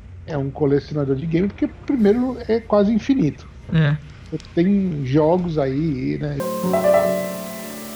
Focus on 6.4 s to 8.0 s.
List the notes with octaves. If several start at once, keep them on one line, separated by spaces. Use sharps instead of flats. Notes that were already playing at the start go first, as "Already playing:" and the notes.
Already playing: A2 F#3 C5
F#3
E5
D5
E5
F#3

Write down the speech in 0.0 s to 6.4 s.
é um colecionador de game, porque primeiro é quase infinito. É. Tem jogos aí, né?